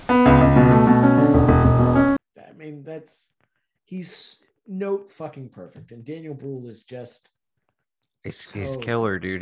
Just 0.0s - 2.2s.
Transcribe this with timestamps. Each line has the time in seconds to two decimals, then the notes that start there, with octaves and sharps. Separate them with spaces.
0.09 B3
0.26 C#2
0.41 C#2
0.56 B2
0.71 A3
0.87 B2
1.03 C#4
1.18 D3
1.34 E1
1.48 E1
1.64 E1
1.79 B2
1.95 C#4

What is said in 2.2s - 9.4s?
I mean, that's he's note fucking perfect, and Daniel Bruhl is just He's, he's killer, dude.